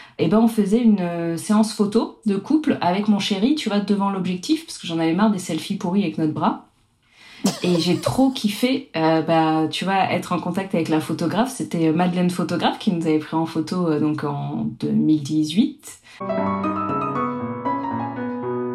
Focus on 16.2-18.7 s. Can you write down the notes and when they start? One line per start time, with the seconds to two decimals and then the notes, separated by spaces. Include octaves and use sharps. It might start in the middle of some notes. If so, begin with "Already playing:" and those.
Already playing: B2 G3 C#6
16.29 E5
16.38 G2
16.46 C#6
16.63 D#4 D#6
16.76 E6
16.89 C#3 E6
17.01 D#6
17.15 B3 C#6
17.40 A#2
17.65 C#4 B5
17.83 A#5
17.91 A#2
17.99 G#5
18.16 B3
18.43 B2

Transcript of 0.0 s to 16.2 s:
Et ben on faisait une euh, séance photo de couple avec mon chéri, tu vois, devant l'objectif, parce que j'en avais marre des selfies pourris avec notre bras. Et j'ai trop kiffé, euh, bah, tu vois, être en contact avec la photographe. C'était Madeleine Photographe qui nous avait pris en photo euh, donc en 2018.